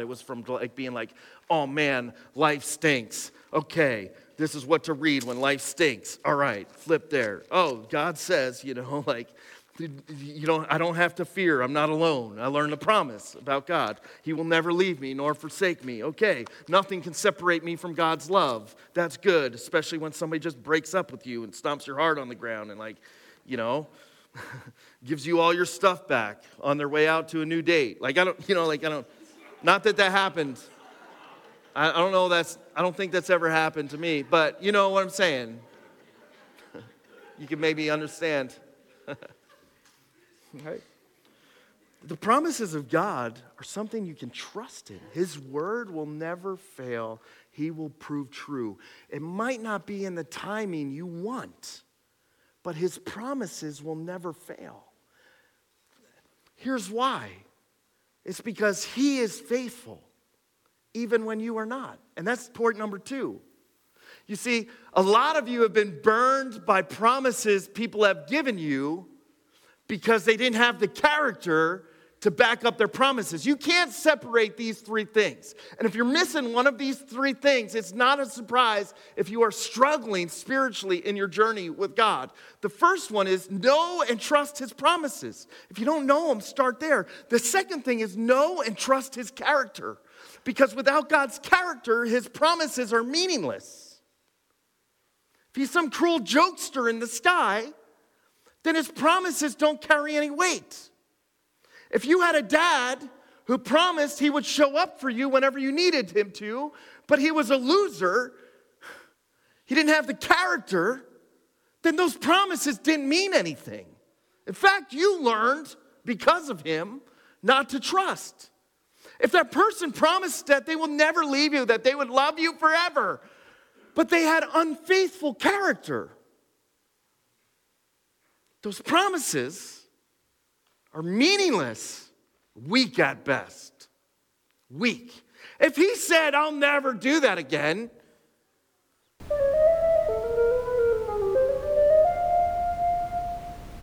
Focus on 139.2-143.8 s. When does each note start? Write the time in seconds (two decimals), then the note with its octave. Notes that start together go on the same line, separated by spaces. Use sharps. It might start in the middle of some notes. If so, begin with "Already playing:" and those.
139.30 D5
139.40 C#5
139.54 D#5
139.67 E5
139.82 E5
139.96 D#5
140.09 A4
140.23 A#4
140.37 A#4
140.51 B4
140.65 B4
140.79 A#4
140.93 A4
141.08 G#4
141.21 G4
141.35 C5
141.49 C#5
141.63 D5
141.76 D5
141.90 D#5
142.05 F5